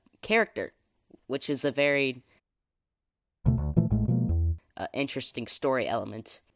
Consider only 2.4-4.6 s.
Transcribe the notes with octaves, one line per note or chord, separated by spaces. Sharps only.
D2 B2 A3
D2
A#2 E3 F3 A3
A1 A2 G#3 A3
B2 F3 G#3 A#3
E2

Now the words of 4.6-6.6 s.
uh, interesting story element.